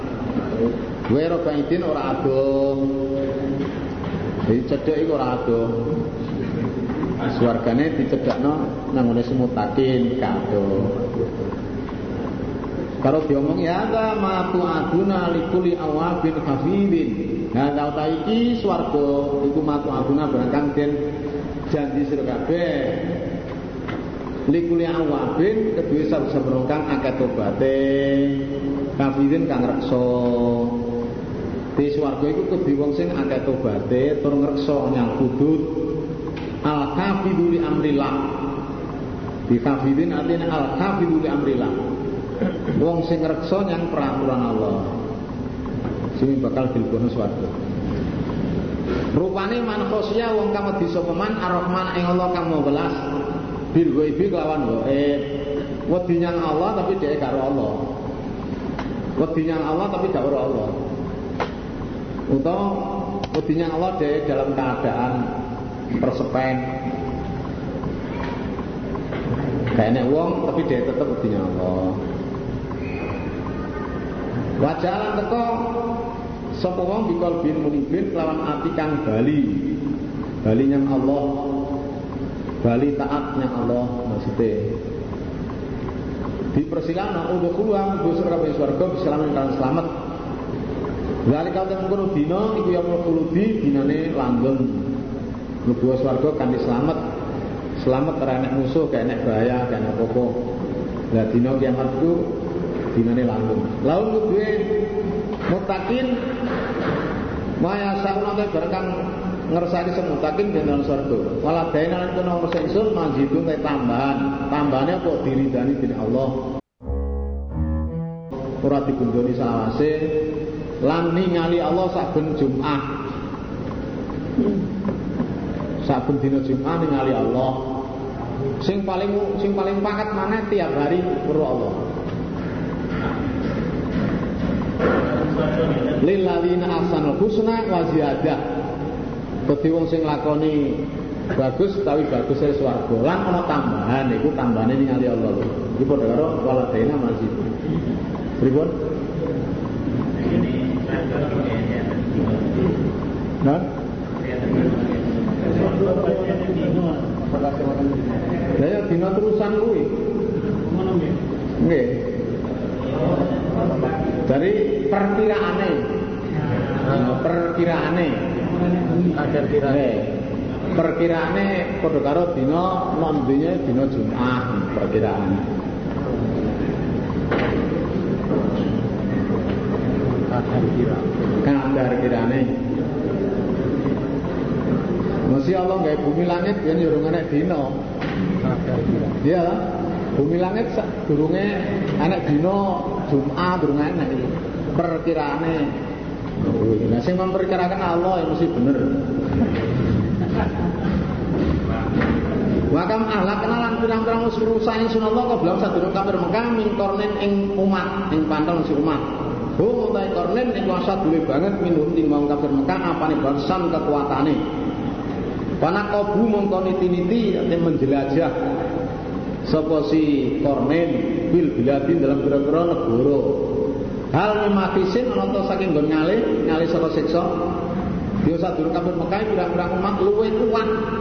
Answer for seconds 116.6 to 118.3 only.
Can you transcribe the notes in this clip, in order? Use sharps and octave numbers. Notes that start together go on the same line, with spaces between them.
C#2
D#2
E3